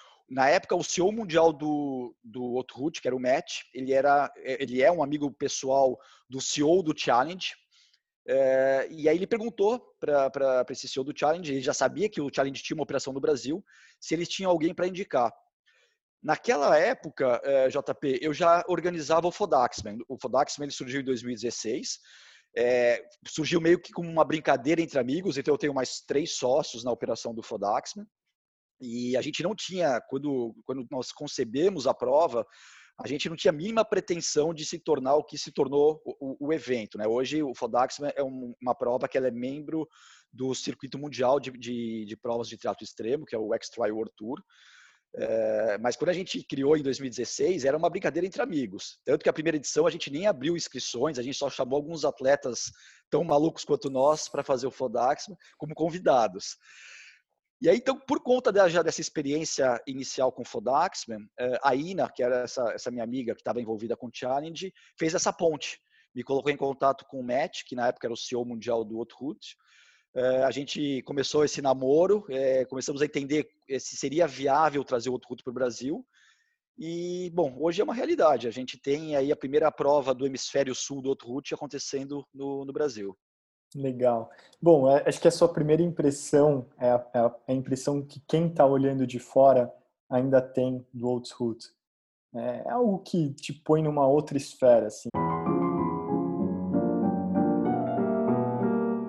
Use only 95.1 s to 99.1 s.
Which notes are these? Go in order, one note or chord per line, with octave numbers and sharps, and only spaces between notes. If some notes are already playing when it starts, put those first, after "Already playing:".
E2 B5
C6
C#3 F3 D6
C6
E2 B5
C#3 F3 G#5
F#2
D3 F3 A#3 D4
F#2 G5
D3 F3 A#3 D4 G5
B2 F#5
F5
E5
F5
G3 A#3 E5
B2
G3 A#3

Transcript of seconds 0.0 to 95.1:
na época, o CEO mundial do, do Outroot, que era o Matt, ele, era, ele é um amigo pessoal do CEO do Challenge. É, e aí ele perguntou para esse CEO do Challenge, ele já sabia que o Challenge tinha uma operação no Brasil, se eles tinham alguém para indicar. Naquela época, é, JP, eu já organizava o Fodaxman. O Fodaxman ele surgiu em 2016. É, surgiu meio que como uma brincadeira entre amigos, então eu tenho mais três sócios na operação do Fodaxman. E a gente não tinha, quando, quando nós concebemos a prova, a gente não tinha a mínima pretensão de se tornar o que se tornou o, o evento. Né? Hoje, o Fodax é um, uma prova que ela é membro do circuito mundial de, de, de provas de triatlo extremo, que é o X-Tri World Tour. É, mas quando a gente criou em 2016, era uma brincadeira entre amigos. Tanto que a primeira edição a gente nem abriu inscrições, a gente só chamou alguns atletas tão malucos quanto nós para fazer o Fodax como convidados. E aí, então, por conta da, já dessa experiência inicial com Fodaxman, eh, a Ina, que era essa, essa minha amiga que estava envolvida com o Challenge, fez essa ponte. Me colocou em contato com o Matt, que na época era o CEO mundial do Outroot. Eh, a gente começou esse namoro, eh, começamos a entender se seria viável trazer o Outroot para o Brasil. E, bom, hoje é uma realidade. A gente tem aí a primeira prova do hemisfério sul do Outroot acontecendo no, no Brasil. Legal. Bom, é, acho que a sua primeira impressão é a, é a impressão que quem está olhando de fora ainda tem do Outroot. É, é algo que te põe numa outra esfera, assim.